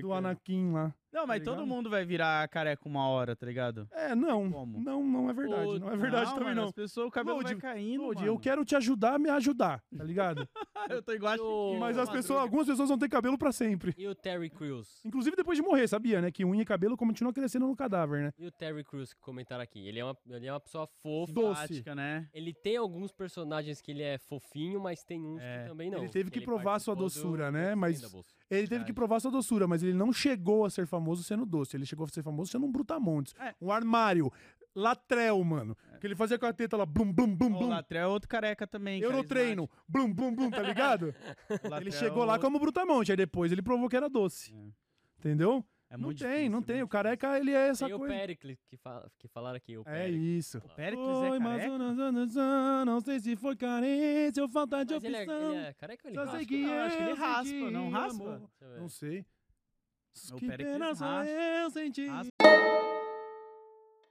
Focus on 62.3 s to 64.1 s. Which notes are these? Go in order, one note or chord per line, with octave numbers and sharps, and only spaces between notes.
A4 D#5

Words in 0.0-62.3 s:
do. Anakin lá. Não, mas tá todo mundo vai virar careca uma hora, tá ligado? É, não. Como? Não, não é verdade. Ô, não é verdade também, mano, não. As pessoas, o cabelo Lodi, vai caindo, Lodi, mano. eu quero te ajudar a me ajudar, tá ligado? eu tô igual Chiquinho. Mas as pessoas, algumas pessoas vão ter cabelo pra sempre. E o Terry Crews? Inclusive depois de morrer, sabia, né? Que unha e cabelo continua crescendo no cadáver, né? E o Terry Crews que comentaram aqui? Ele é uma, ele é uma pessoa fofa. doce. Né? Ele tem alguns personagens que ele é fofinho, mas tem uns É. que também não. Ele teve que provar sua doçura, do né? Mas-. Ele teve que provar sua doçura, mas ele não chegou a ser famoso sendo doce. Ele chegou a ser famoso sendo um brutamontes. É. Um armário. Latrel, mano. Que ele fazia com a teta lá, blum, blum, blum, O blum. Latrell é outro careca também. Eurotreino, blum, blum, blum, tá ligado? ele chegou lá como brutamonte, aí depois ele provou que era doce. É. Entendeu? É não tem, difícil, não é tem. O careca, ele é essa Tem o coisa. Pericles que, fala, que falaram aqui. O É isso. Pericles é mas careca? não sei se foi carência ou falta de Mas ele é, opção. ele é careca ou ele Só raspa? sei que Não, eu acho que ele eu raspa, não raspa? amor. Eu. Não sei. O que Pericles pena só raspa. eu senti Raspa, pô.